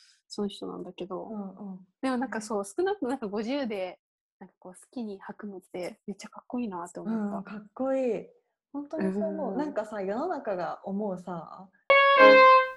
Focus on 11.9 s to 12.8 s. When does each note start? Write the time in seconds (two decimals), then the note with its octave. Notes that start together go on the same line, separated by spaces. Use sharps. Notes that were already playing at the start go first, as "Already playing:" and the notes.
Already playing: C#5
12.17 D#3 G#3 C#4 C5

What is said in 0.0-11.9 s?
その人なんだけど、うんうん。でもなんかそう、少なくともなんか50で、なんかこう好きに履くのってめっちゃかっこいいなって思うん、った。かっこいい。本当にそう思う。うんなんかさ、世の中が思うさ、